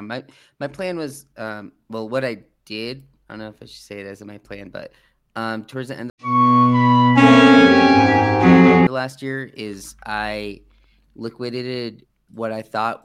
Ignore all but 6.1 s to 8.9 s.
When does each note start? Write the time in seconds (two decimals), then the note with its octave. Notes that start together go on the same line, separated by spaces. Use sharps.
6.24 B2 C#6
6.74 B5
7.17 A3 A#3 C4 C#4 G#5
7.59 F#2 G4
7.92 G#2
8.41 F2 F#3 G#4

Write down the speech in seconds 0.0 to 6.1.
my my plan was um well what I did, I don't know if I should say it as my plan, but um towards the end